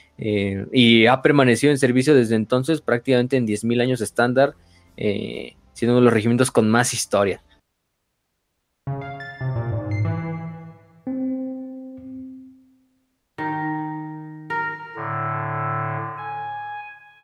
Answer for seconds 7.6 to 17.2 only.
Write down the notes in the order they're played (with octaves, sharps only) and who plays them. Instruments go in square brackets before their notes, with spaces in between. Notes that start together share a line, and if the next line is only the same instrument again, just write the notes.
[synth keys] C#3
F5
A6
C3
A#2
G#2
C7
E3
E3
[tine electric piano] C4
[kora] D#3
A#4
[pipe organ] A2 D3
G#5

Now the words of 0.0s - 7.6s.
Eh, y ha permanecido en servicio desde entonces prácticamente en 10.000 años estándar, eh, siendo uno de los regimientos con más historia,